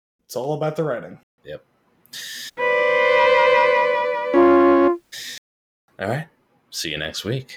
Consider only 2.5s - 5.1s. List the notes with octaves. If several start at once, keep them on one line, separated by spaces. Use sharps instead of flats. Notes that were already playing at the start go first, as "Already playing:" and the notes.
B4 C5 D5
C#4 F4